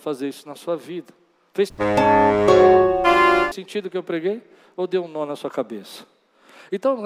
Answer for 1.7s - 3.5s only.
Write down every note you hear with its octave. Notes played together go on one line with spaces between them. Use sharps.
G#2
C#4 A5
F3 F#4 C#5
G3 D4 F4